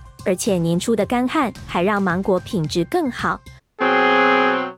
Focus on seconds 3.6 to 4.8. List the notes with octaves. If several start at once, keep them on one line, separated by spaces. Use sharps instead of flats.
B2 F#3 C4 G#4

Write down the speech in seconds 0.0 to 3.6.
而且年初的干旱还让芒果品质更好，